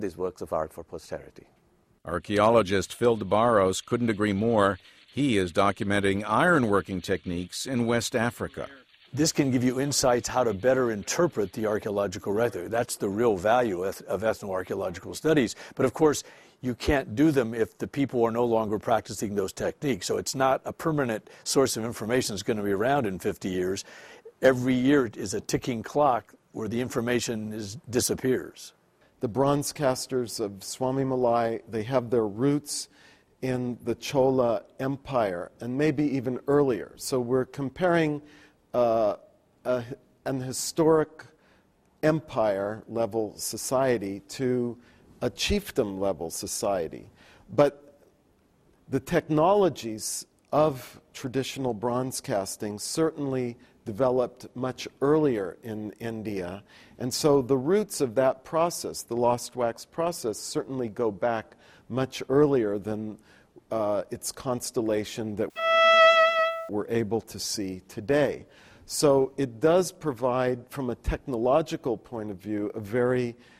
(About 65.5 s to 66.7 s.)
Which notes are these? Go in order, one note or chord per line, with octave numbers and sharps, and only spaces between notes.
E5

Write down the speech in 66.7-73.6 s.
we're able to see today. So it does provide, from a technological point of view, a very